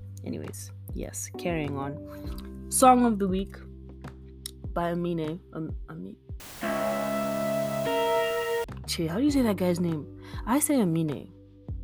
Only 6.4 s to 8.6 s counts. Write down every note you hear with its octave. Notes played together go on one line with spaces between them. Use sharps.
C#2 E5
A#4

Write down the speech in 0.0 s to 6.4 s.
Anyways, yes, carrying on. Song of the week by Amine. Um, Amine.